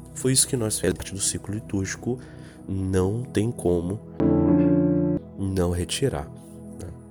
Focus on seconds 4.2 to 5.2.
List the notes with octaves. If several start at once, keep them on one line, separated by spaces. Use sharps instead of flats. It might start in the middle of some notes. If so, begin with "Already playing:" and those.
Already playing: F2 D3 A3 C#4 E4
D3 F3 C#4